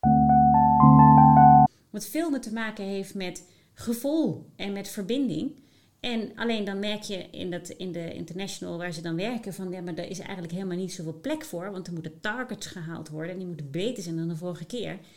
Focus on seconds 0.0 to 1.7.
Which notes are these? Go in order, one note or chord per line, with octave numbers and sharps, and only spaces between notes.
D2 D3 A3 C4 F#5
F#5
A5
D2 D3 A3 C4 C6
A5
G5
F#5